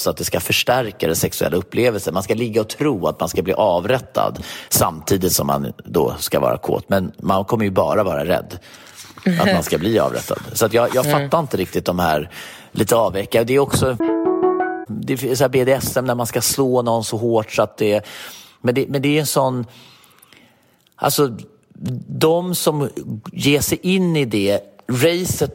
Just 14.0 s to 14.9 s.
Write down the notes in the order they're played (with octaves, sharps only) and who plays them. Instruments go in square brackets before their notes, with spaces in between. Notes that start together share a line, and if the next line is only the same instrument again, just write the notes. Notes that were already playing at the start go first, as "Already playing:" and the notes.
Already playing: [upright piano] E4
[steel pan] A4
F#4
F#4
F#5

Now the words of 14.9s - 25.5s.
det är så BDSM när man ska slå någon så hårt så att det... Men det, men det är en sån... Alltså, de som ger sig in i det racet